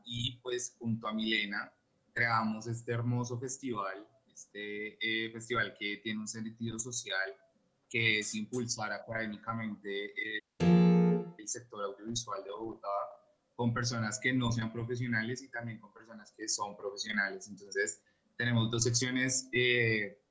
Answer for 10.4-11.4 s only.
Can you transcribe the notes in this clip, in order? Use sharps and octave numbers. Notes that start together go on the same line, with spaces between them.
F3 A#3 G#4 A4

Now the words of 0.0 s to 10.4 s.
y pues junto a Milena creamos este hermoso festival, este eh, festival que tiene un sentido social que es impulsar académicamente